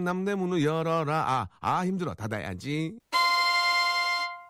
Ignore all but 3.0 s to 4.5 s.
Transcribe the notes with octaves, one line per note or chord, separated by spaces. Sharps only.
F5 C6